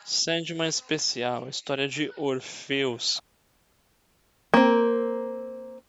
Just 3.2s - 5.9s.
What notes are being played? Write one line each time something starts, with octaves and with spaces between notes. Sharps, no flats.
A#3 C4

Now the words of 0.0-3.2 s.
Sandman especial, história de Orfeus.